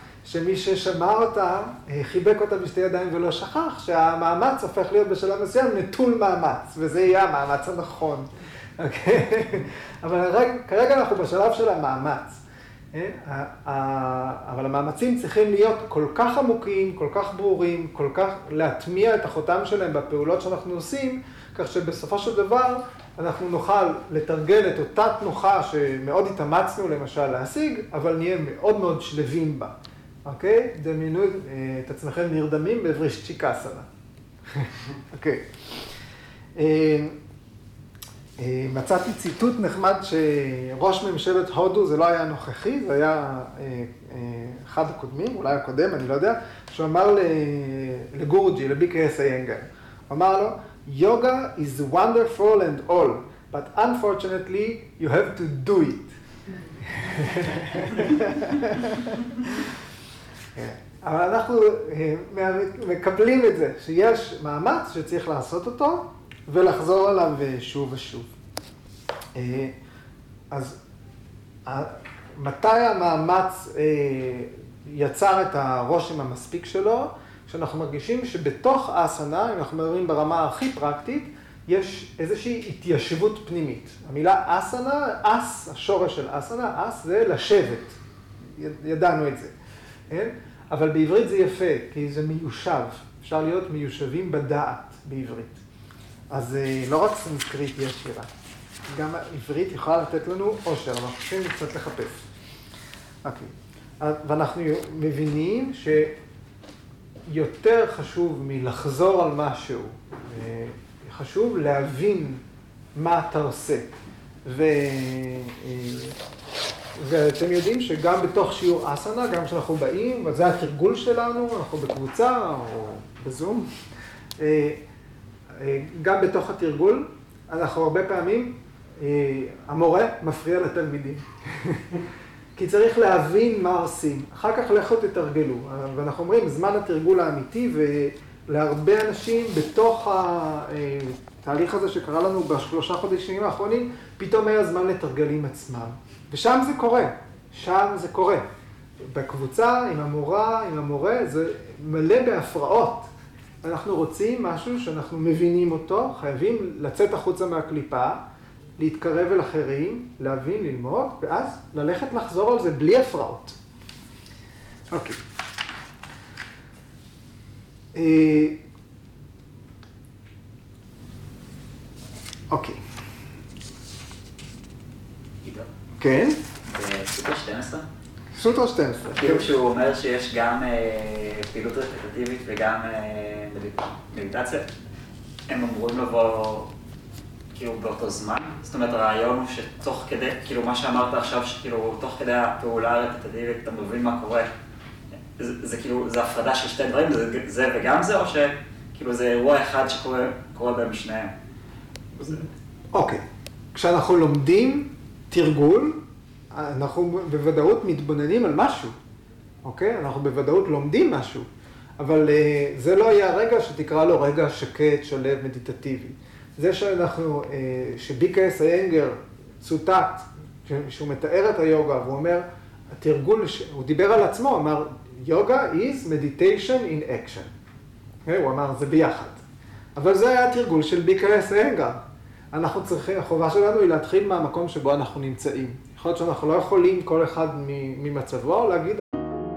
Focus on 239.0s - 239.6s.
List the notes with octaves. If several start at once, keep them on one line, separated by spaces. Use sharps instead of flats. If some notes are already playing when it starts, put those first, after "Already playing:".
D#2 D#4 F#4
F#4
F4 G#4
F3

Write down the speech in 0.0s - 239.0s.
שמי ששמע אותה, אה, חיבק אותה בשתי ידיים ולא שכח, שהמאמץ הופך להיות בשלב מסוים נטול מאמץ, וזה יהיה המאמץ הנכון. אוקיי? אבל כרגע אנחנו בשלב של המאמץ. אה? אבל המאמצים צריכים להיות כל כך עמוקים, כל כך ברורים, כל כך להטמיע את החותם שלהם בפעולות שאנחנו עושים, כך שבסופו של דבר אנחנו נוכל לתרגל את אותה תנוחה שמאוד התאמצנו למשל להשיג, אבל נהיה מאוד מאוד שלווים בה. אוקיי? דמיינו אה, את עצמכם נרדמים בבריש צ'יקסנה. אוקיי. אה, אה, מצאתי ציטוט נחמד שראש ממשלת הודו, זה לא היה נוכחי, זה היה אחד הקודמים, אולי הקודם, אני לא יודע, שהוא אמר לגורג'י, לביקרס איינגר, הוא אמר לו, יוגה is wonderful and all, but unfortunately you have to do it. אבל אנחנו אה, מקבלים את זה, שיש מאמץ שצריך לעשות אותו ולחזור עליו אה, שוב ושוב. אה, אז מתי המאמץ יצר את הרושם המספיק שלו? כשאנחנו מרגישים שבתוך אסנה, אם אנחנו מדברים ברמה הכי פרקטית, יש איזושהי התיישבות פנימית. המילה אסנה, אס, השורש של אסנה, אס זה לשבת. ידענו את זה. כן? אבל בעברית זה יפה, כי זה מיושב. אפשר להיות מיושבים בדעת בעברית. אז אה, לא רק סנסקריט יש שירה, גם העברית יכולה לתת לנו עושר, אנחנו צריכים קצת לחפש. אוקיי. ואנחנו מבינים שיותר חשוב מלחזור על משהו, אה, חשוב להבין מה אתה עושה. ו... אה, ואתם יודעים שגם בתוך שיעור אסנה, גם כשאנחנו באים, וזה התרגול שלנו, אנחנו בקבוצה או בזום, אה, גם בתוך התרגול, אנחנו הרבה פעמים, המורה מפריע לתלמידים. כי צריך להבין מה עושים. אחר כך לכו תתרגלו. ואנחנו אומרים, זמן התרגול האמיתי, ולהרבה אנשים בתוך התהליך הזה שקרה לנו בשלושה חודשים האחרונים, פתאום היה זמן לתרגל עם עצמם. ושם זה קורה, שם זה קורה. בקבוצה, עם המורה, עם המורה, זה מלא בהפרעות. אנחנו רוצים משהו שאנחנו מבינים אותו, חייבים לצאת החוצה מהקליפה, להתקרב אל אחרים, להבין, ללמוד, ואז ללכת לחזור על זה בלי הפרעות. אוקיי. אה, אוקיי. כן. בסוטרה 12? סוטרה 12. כאילו שהוא אומר שיש גם אה, פעילות רפטטיבית וגם אה, מדיטציה, הם אמורים לבוא כאילו באותו זמן? זאת אומרת, הרעיון הוא שתוך כדי, כאילו מה שאמרת עכשיו, שכאילו תוך כדי הפעולה הרפטטיבית אתה מבין מה קורה. זה, זה כאילו, זה הפרדה של שתי דברים, זה, זה וגם זה, או שכאילו זה אירוע אחד שקורה בהם שניהם? אוקיי, כשאנחנו לומדים תרגול, אנחנו בוודאות מתבוננים על משהו, אוקיי? אנחנו בוודאות לומדים משהו, אבל uh, זה לא יהיה הרגע שתקרא לו רגע שקט, שלב, מדיטטיבי. זה שאנחנו, uh, שביקס איינגר צוטט, שהוא מתאר את היוגה, והוא אומר, התרגול, הוא דיבר על עצמו, אמר, יוגה is meditation in action. Okay, אוקיי? הוא אמר, זה ביחד. אבל זה היה התרגול של B.K.S. איינגר. אנחנו צריכים, החובה שלנו היא להתחיל מהמקום שבו אנחנו נמצאים. יכול להיות שאנחנו לא יכולים כל אחד ממצבו להגיד,